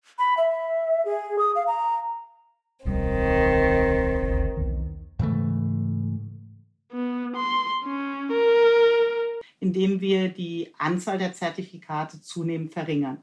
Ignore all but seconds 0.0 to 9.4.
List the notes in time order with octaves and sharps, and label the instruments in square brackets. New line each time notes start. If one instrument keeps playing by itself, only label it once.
[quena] B5
E5
G#4
D#6
F5
A#5
[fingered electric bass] D1 B1 G3 [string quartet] D#3 C4
[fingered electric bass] D1 G1 C#2
B1 E2 D#3
[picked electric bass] G#2 C#3 E3 A3
[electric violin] B3
C6
C#4
A#4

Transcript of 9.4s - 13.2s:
indem wir die Anzahl der Zertifikate zunehmend verringern.